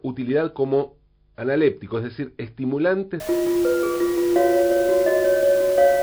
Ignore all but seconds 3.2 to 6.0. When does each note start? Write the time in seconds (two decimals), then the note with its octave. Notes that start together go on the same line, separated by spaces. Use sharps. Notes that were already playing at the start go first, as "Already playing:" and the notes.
Already playing: D#5
3.29 F4
3.47 F4
3.65 B4
3.83 G#4
4.00 F4
4.17 F4
4.36 F#4 C#5 F5
4.53 C#5
4.71 C#5
4.89 F#4
5.06 F#4 D#5
5.24 C#5
5.43 C#5
5.60 F#4
5.78 C#5 F5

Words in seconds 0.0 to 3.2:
utilidad como analéptico, es decir, estimulantes